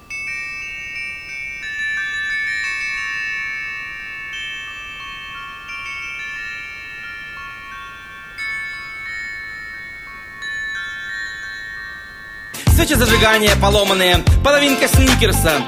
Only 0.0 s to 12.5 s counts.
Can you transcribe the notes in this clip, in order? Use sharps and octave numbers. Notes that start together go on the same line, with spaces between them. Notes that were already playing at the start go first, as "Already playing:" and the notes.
Already playing: D6
C#7 E7
G6 A#6 D7
D6 D7 F7
D6 D7 F7
G6 C#7 E7
G6 A6
A6
D6 G6
A6
G6 A6 C#7
A#6 D7
C#6 C#7 E7
C#7 E7
E6 D7 F7
C#6
D6
G6
G6 E7 G7
D6
C#6
F6
F6 D7 F7
C#7 E7
C#6 C#7 E7
A6
C#6 A#6
F6
F6
C#6
G6
C#6
E6 A6 C#7
C#6
C#6 A#6
G6
G6
C#6
C#6 A6
F6 G6
F6 A#6
A6
C#6 G6
A6
D6
G6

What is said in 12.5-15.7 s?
Свечи зажигания поломанные, половинка сникерса,